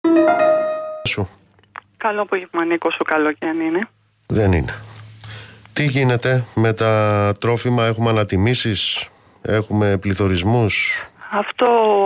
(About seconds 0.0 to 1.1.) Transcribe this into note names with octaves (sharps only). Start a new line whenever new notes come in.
E4
D#5
F5
D#5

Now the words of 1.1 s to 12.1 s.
σου. Καλό απόγευμα, Νίκος, όσο καλό και αν είναι. Δεν είναι. Τι γίνεται με τα τρόφιμα, έχουμε ανατιμήσεις, έχουμε πληθωρισμούς; Αυτό